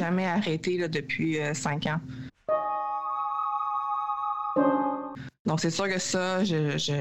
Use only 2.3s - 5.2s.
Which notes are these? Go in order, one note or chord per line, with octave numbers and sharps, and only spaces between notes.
D#5 G#5 C#6 D#6
C#4 D4 C5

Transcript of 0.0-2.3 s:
jamais arrêté là, depuis euh, cinq ans.